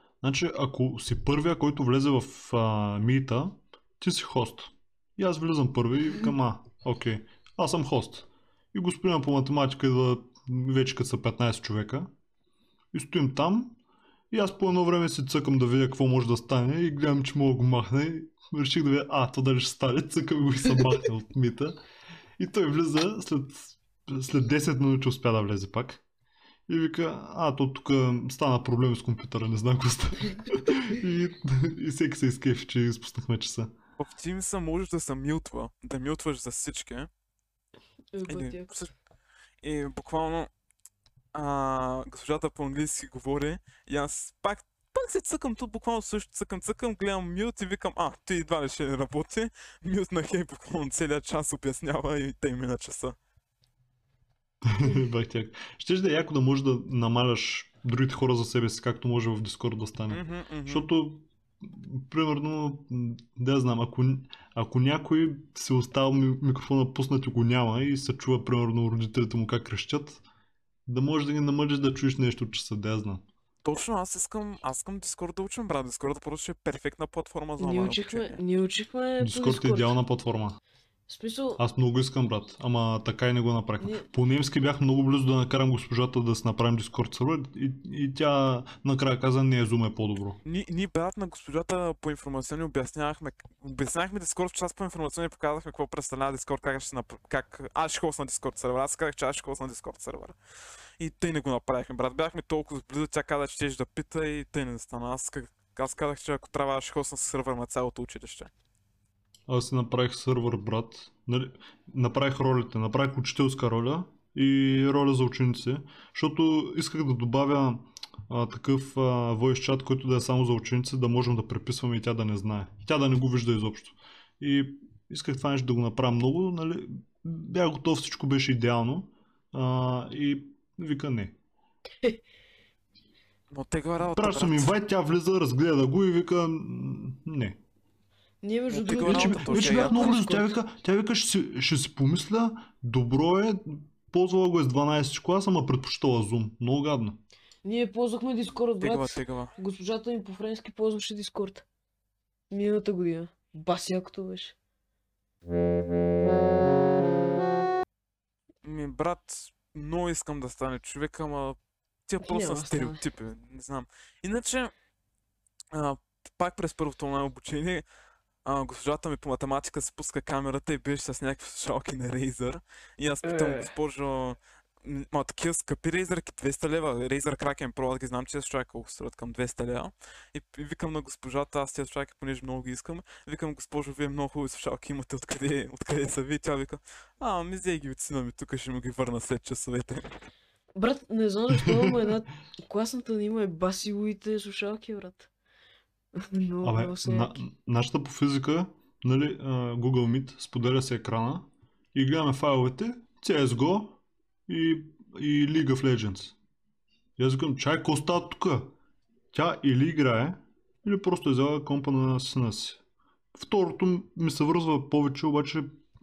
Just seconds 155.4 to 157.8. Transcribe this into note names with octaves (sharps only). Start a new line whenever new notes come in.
F2
F2
F#3
C#3
F3
F#4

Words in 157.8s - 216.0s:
Ми, брат, много искам да стане човек, ама тия Няма просто да са стереотипи, не знам. Иначе, а, пак през първото онлайн обучение, а, госпожата ми по математика се пуска камерата и беше с някакви слушалки на Razer. И аз питам, Е. госпожо, ма такива скъпи рейзърки, 200 лева, Razer Kraken Pro, аз ги знам, че слушалки колко струват към 200 лева. И, и викам на госпожата, аз тези слушалки, понеже много ги искам, викам, госпожо, вие много хубави слушалки имате, откъде, откъде са ви? Тя вика, а, ми взе ги от сина ми, тук ще му ги върна след часовете. Брат, не знам защо, ама една класната ни има е басиловите слушалки, брат. Но, Абе, на, нашата по физика, нали, Google Meet, споделя се екрана и гледаме файловете, CSGO и, и League of Legends. И аз викам, чай, какво става тук? Тя или играе, или просто е взела компа на сина си. Второто ми се връзва повече, обаче,